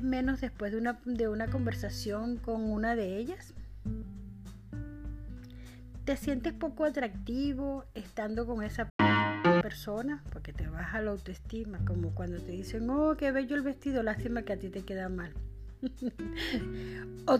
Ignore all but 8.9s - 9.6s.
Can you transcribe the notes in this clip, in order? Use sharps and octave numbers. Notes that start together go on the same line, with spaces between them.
G#2
F3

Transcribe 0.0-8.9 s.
menos después de una, de una conversación con una de ellas? ¿Te sientes poco atractivo estando con esa